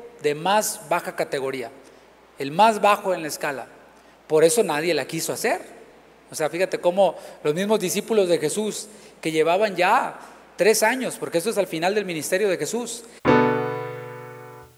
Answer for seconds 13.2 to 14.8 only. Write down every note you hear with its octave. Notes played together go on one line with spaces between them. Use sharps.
B2 D3 B3 A4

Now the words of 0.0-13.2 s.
de más baja categoría, el más bajo en la escala. Por eso nadie la quiso hacer. O sea, fíjate cómo los mismos discípulos de Jesús que llevaban ya Tres años, porque esto es al final del ministerio de Jesús.